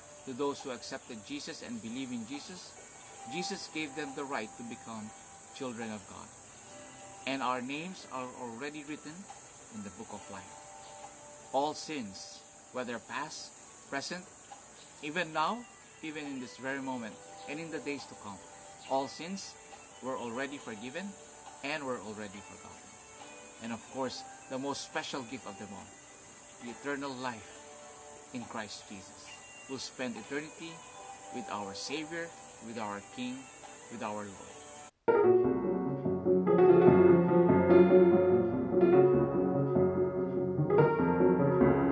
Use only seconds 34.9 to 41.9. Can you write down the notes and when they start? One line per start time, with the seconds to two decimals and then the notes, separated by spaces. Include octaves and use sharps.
35.08 A#4
35.15 G#4
35.23 A#2 F#4
35.44 C2
35.64 F#3
35.85 C#3
36.05 F#2
36.25 F#3
36.46 F3 G#4
36.58 F#4
36.67 F3 F4
36.81 F#4
36.87 F#2
37.09 F3
37.28 F3
37.49 F#2
37.69 F#3 F4
37.90 F#3
38.11 G#2
38.31 A#2
38.53 C2
38.72 F#3
38.81 F4
38.92 C#3 F#4
39.14 C#2
39.35 F#3
39.55 C#3
39.75 F#2
39.95 F#3
40.16 C3
40.37 F#3
40.58 D#3
40.70 G#4
40.78 D#3 A#4
40.99 F2
41.20 F#3
41.39 C#3
41.61 C#2